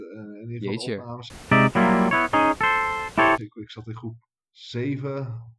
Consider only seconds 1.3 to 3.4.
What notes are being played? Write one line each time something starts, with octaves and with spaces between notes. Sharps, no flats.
C3 G#3 D#4 D5 E5
F#3 G3 A#3 E4 F4
B3 E4 C#5
C#4 D#4 G#4
A4 C5
E4 G4 A4 C5 C#5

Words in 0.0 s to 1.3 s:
eh in ieder geval Jeetje. opnames.